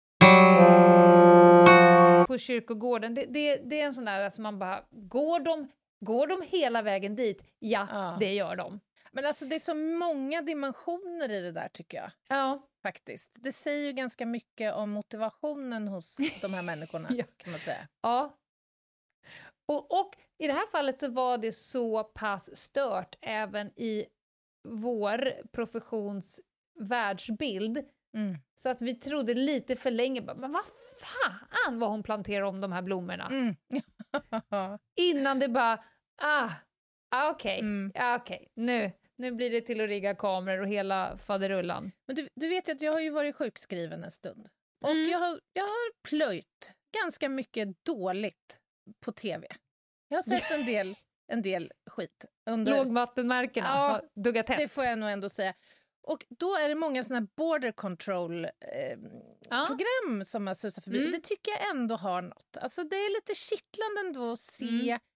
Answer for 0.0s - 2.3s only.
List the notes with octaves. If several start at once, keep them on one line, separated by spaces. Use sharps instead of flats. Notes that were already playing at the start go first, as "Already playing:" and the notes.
F#3 G3
F3
F#4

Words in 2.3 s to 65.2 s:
På kyrkogården. Det, det, det är en sån där som man bara, går de, går de hela vägen dit? Ja, Ja. det gör de. Men alltså det är så många dimensioner i det där tycker jag. Ja, faktiskt. Det säger ju ganska mycket om motivationen hos de här människorna, Ja. kan man säga. ja. Och, och i det här fallet så var det så pass stört även i vår professions världsbild, Mm. så att vi trodde lite för länge, men vad fan vad hon planterar om de här blommorna. Mm. Innan det bara, ah, ah okej, Mm. ah, okej, nu, nu blir det till att rigga kameror och hela faderullan. Men du, du vet ju att jag har ju varit sjukskriven en stund. Och Mm. jag, har, jag har plöjt ganska mycket dåligt på tv. Jag har sett en del, en del skit. Under, Lågvattenmärkena Ja, har duggat tätt. det får jag nog ändå säga. Och då är det många såna här border control eh, Ja. program som man susar förbi. Mm. Det tycker jag ändå har något. Alltså det är lite kittlande ändå att se Mm.